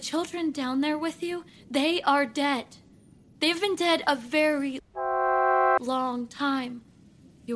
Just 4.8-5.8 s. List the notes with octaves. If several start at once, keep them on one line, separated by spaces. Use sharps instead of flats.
F#4 C5 E5 G5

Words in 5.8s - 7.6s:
long time. You